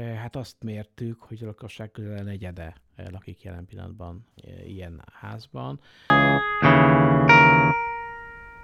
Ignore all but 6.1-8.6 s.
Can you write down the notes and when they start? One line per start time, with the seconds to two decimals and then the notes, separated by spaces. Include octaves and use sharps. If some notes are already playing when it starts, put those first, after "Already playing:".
Already playing: C#2 C#3 E3 G#4
6.62 D#2 C#3 E3
7.29 A#4